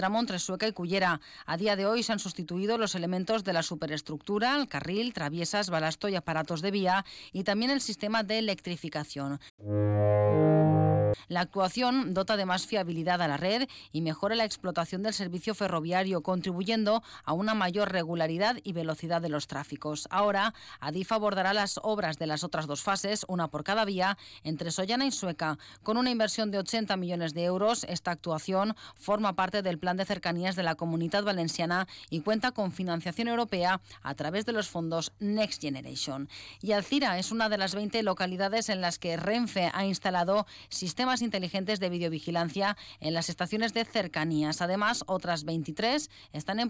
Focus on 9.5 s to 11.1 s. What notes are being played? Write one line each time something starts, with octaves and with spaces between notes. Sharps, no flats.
G#2
G#3
D#3
G#2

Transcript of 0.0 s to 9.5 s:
tramo entre Sueca y Cullera. A día de hoy se han sustituido los elementos de la superestructura, el carril, traviesas, balasto y aparatos de vía y también el sistema de electrificación.